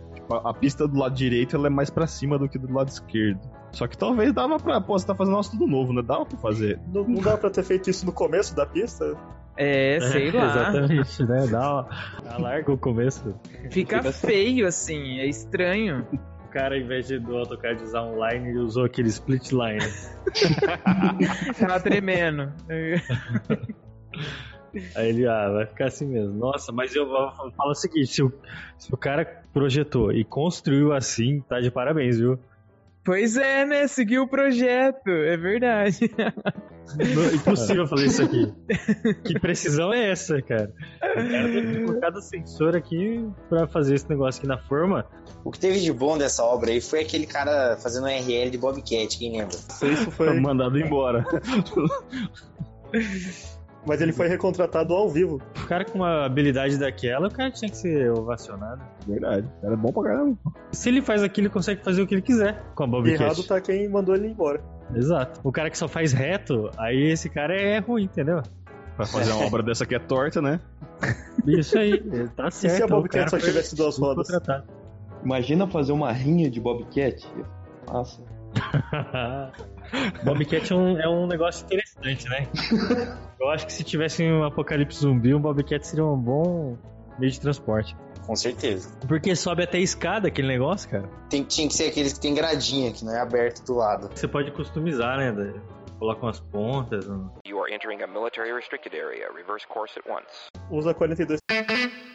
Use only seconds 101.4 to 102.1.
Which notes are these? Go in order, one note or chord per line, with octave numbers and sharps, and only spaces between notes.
A3
A3
B3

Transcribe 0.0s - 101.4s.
tipo, a, a pista do lado direito ela é mais pra cima do que do lado esquerdo. Só que talvez dava pra. Pô, você tá fazendo nosso tudo novo, né? Dava pra fazer. não, não dá pra ter feito isso no começo da pista? É, sei lá. Exatamente, né? Dá uma, alarga o começo. Fica feio assim, é estranho. O cara, ao invés de, do AutoCAD usar um line, ele usou aquele split line. Tava tremendo. Aí ele, ah, vai ficar assim mesmo. Nossa, mas eu vou falar o seguinte: se o, se o cara projetou e construiu assim, tá de parabéns, viu? Pois é, né? Seguiu o projeto, é verdade. Não- Impossível fazer isso aqui. Que precisão é essa, cara? O cara teve que colocar o sensor aqui pra fazer esse negócio aqui na forma. O que teve de bom dessa obra aí foi aquele cara fazendo um RL de Bobcat, quem lembra? Isso foi. Mandado embora. Mas ele foi recontratado ao vivo. O cara com uma habilidade daquela, o cara tinha que ser ovacionado. Verdade. O cara é bom pra caramba. Se ele faz aquilo, ele consegue fazer o que ele quiser com a Bobcat. Errado tá quem mandou ele embora. Exato. O cara que só faz reto, aí esse cara é ruim, entendeu? Pra fazer uma obra dessa que é torta, né? Isso aí, ele tá E certo. se a o Bobcat só tivesse duas rodas? contratado. Imagina fazer uma rinha de Bobcat. Nossa. Bobcat é um, é um negócio interessante, né? Eu acho que se tivesse um apocalipse zumbi, um Bobcat seria um bom meio de transporte. Com certeza. Porque sobe até escada aquele negócio, cara. Tem, tinha que ser aqueles que tem gradinha, que não é aberto do lado. Você pode customizar, né? Coloca umas pontas. um- You are entering a military restricted area. Reverse course at once. Usa 42